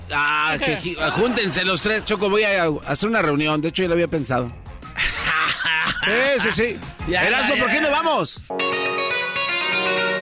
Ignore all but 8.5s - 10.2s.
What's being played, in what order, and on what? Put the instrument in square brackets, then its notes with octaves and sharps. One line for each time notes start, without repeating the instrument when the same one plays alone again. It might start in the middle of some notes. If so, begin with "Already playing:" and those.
Already playing: [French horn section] F#2 C#3 F#3 C#4
[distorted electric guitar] C#5
D#5
D#5
C#5
B4
C#5
F4
[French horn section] D#2 D#3 F#3 [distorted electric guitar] D#4
[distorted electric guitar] F4
F#4
A#4